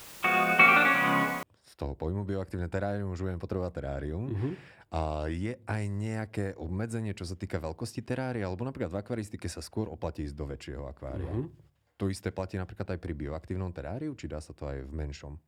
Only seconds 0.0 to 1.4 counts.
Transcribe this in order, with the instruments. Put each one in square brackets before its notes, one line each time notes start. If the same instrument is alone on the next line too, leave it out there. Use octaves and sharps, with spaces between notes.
[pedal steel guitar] F3 G#3 B3 F#4
F3 A#3 C#4 F#4
G4
D4
C#4
C#3 F3 G#3 B3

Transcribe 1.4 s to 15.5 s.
toho pojmu bioaktívne terárium už budem potrebovať terárium. Uh-huh. A je aj nejaké obmedzenie, čo sa týka veľkosti terária, alebo napríklad v akvaristike sa skôr oplatí ísť do väčšieho akvária. Uh-huh. To isté platí napríklad aj pri bioaktívnom teráriu, či dá sa to aj v menšom?